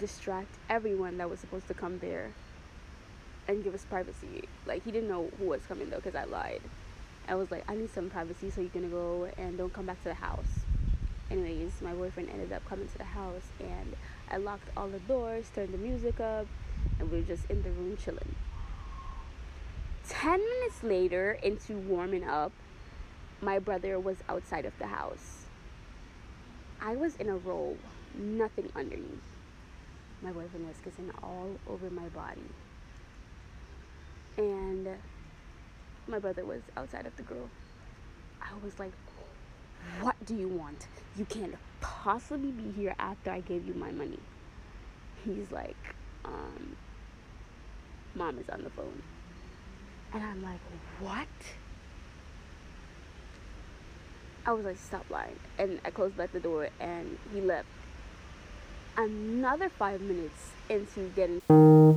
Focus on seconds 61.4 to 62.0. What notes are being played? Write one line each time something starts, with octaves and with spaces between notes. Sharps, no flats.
D#3